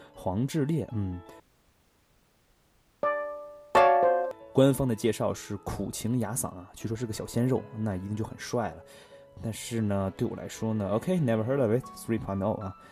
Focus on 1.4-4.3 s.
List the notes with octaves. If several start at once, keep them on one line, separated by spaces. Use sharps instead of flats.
D5
F#4 C#5 D5 F5 A5
C5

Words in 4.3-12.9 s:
官方的介绍是苦情哑嗓啊，据说是个小鲜肉，那一定就很帅了。但是呢，对我来说呢，OK，Never heard of it 3.0啊，